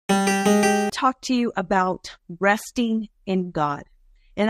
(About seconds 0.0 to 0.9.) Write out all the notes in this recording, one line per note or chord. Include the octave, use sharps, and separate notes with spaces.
G3
G4
G#3
G4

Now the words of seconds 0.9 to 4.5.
to talk to you about resting in God. And